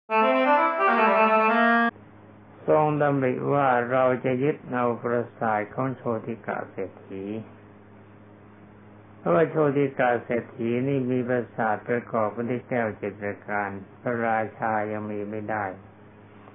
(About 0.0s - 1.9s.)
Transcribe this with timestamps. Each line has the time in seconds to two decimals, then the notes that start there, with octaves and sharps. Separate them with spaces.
0.10 A3
0.22 C4
0.33 C4
0.45 D4
0.57 E4
0.79 G4
0.88 A#3
0.97 A3
1.06 G3
1.15 A3
1.26 A3
1.37 A3
1.49 A#3